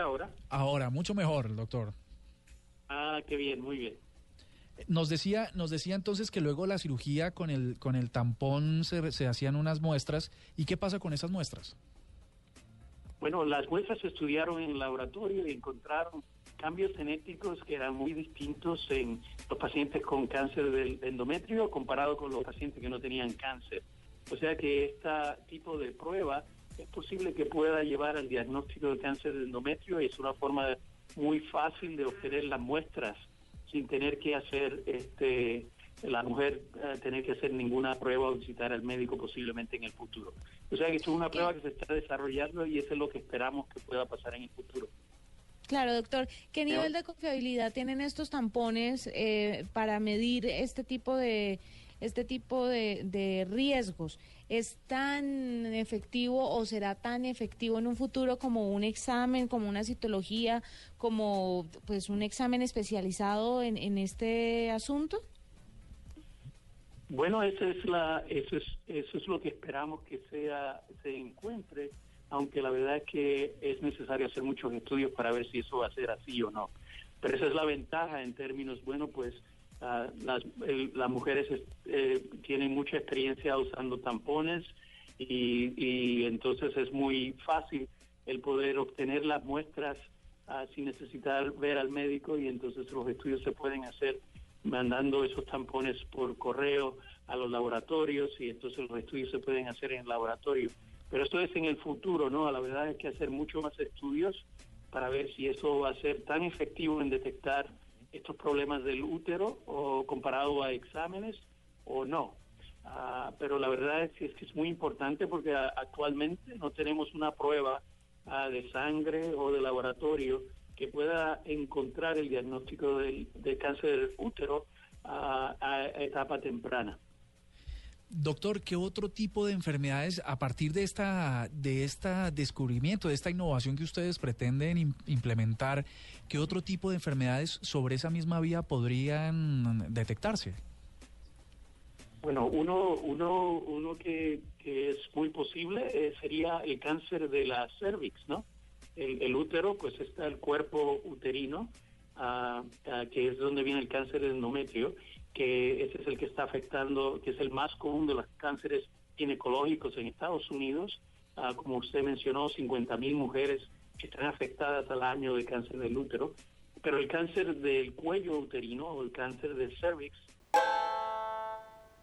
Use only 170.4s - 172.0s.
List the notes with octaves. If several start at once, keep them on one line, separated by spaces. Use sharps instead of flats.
A3 C5 G#5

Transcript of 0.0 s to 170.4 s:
ahora? Ahora, mucho mejor, doctor. Ah, qué bien, muy bien. Nos decía, nos decía entonces que luego la cirugía con el, con el tampón se, se hacían unas muestras. ¿Y qué pasa con esas muestras? Bueno, las muestras se estudiaron en el laboratorio y encontraron cambios genéticos que eran muy distintos en los pacientes con cáncer del endometrio comparado con los pacientes que no tenían cáncer. O sea que este tipo de prueba es posible que pueda llevar al diagnóstico de cáncer de endometrio y es una forma muy fácil de obtener las muestras sin tener que hacer este la mujer eh, tener que hacer ninguna prueba o visitar al médico posiblemente en el futuro. O sea que esto es una prueba que se está desarrollando y eso es lo que esperamos que pueda pasar en el futuro. Claro, doctor. ¿Qué nivel de confiabilidad tienen estos tampones eh, para medir este tipo de este tipo de, de riesgos? ¿Es tan efectivo o será tan efectivo en un futuro como un examen, como una citología, como pues un examen especializado en, en este asunto? Bueno, eso es la, eso es, eso es lo que esperamos que sea, se encuentre, aunque la verdad es que es necesario hacer muchos estudios para ver si eso va a ser así o no. Pero esa es la ventaja en términos, bueno, pues ah, las, el- las mujeres eh, tienen mucha experiencia usando tampones y, y entonces es muy fácil el poder obtener las muestras ah, sin necesitar ver al médico y entonces los estudios se pueden hacer mandando esos tampones por correo a los laboratorios y entonces los estudios se pueden hacer en el laboratorio. Pero esto es en el futuro, ¿no? La verdad es que hacer mucho más estudios para ver si eso va a ser tan efectivo en detectar estos problemas del útero o comparado a exámenes o no. Ah, pero la verdad es que, es que es muy importante porque actualmente no tenemos una prueba ah, de sangre o de laboratorio que pueda encontrar el diagnóstico del, de cáncer del útero ah, a etapa temprana. Doctor, ¿qué otro tipo de enfermedades, a partir de esta, de esta descubrimiento, de esta innovación que ustedes pretenden im- implementar, qué otro tipo de enfermedades sobre esa misma vía podrían detectarse? Bueno, uno, uno, uno que, es muy posible eh, sería el cáncer de la cervix, ¿no? El, el útero, pues está el cuerpo uterino, ah, ah, que es donde viene el cáncer endometrio, que ese es el que está afectando, que es el más común de los cánceres ginecológicos en Estados Unidos. Ah, como usted mencionó, 50 mil mujeres que están afectadas al año de cáncer del útero. Pero el cáncer del cuello uterino o el cáncer del cervix